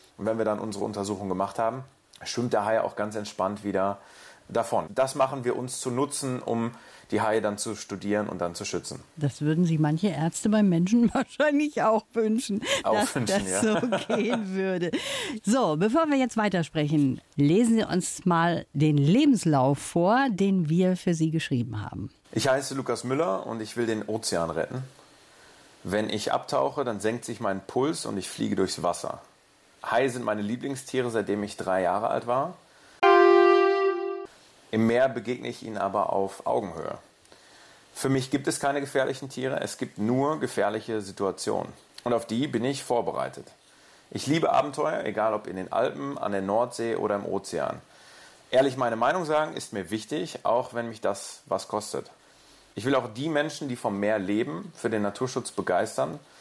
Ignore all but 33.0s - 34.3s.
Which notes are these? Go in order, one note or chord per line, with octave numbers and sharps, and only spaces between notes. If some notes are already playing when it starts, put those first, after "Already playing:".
F4 G4 G5